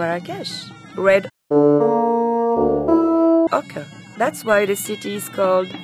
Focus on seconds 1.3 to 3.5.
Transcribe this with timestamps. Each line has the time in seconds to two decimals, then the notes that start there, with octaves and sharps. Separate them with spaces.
1.51 D3
1.80 A#3
2.56 D2
2.88 E4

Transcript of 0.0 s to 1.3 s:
Marrakesh, red